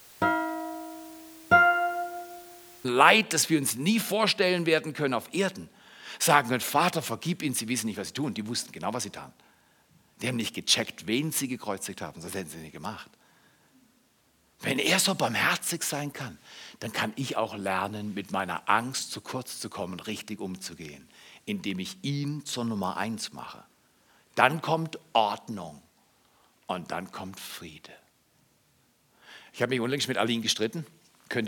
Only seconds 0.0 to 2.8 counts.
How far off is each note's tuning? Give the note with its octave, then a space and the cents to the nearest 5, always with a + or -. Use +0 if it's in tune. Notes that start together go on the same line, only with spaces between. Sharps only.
E4 -45 F5 +0
F4 +15 B4 -30 F5 +0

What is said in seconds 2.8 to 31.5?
Leid, das wir uns nie vorstellen werden können auf Erden, sagen wird, Vater, vergib ihnen, sie wissen nicht, was sie tun. Die wussten genau, was sie taten. Die haben nicht gecheckt, wen sie gekreuzigt haben, sonst hätten sie nicht gemacht. Wenn er so barmherzig sein kann, dann kann ich auch lernen, mit meiner Angst zu kurz zu kommen, richtig umzugehen, indem ich ihn zur Nummer eins mache. Dann kommt Ordnung und dann kommt Friede. Ich habe mich unlängst mit Aline gestritten. Könnt